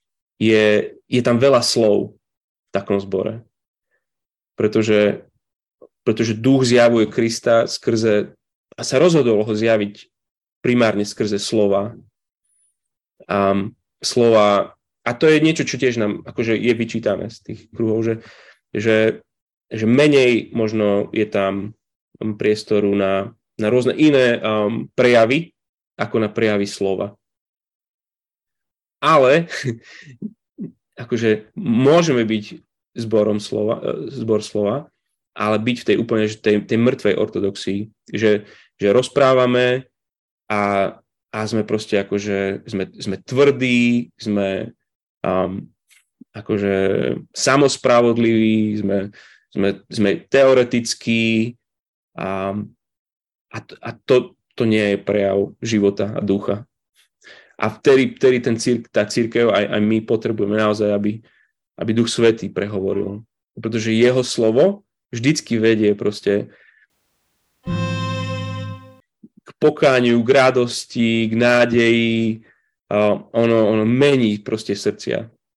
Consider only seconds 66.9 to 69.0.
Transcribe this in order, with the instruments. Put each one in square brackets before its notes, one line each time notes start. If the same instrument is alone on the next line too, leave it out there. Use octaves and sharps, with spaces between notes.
[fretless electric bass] G#2 E3 F3 [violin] C4 C5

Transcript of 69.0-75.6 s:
k pokániu, k radosti, k nádeji. Ono, ono mení proste srdcia.